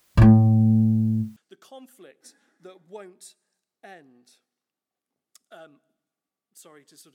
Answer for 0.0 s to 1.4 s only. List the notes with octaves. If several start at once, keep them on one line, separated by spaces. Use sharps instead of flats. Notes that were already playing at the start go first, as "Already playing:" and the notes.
A2 A3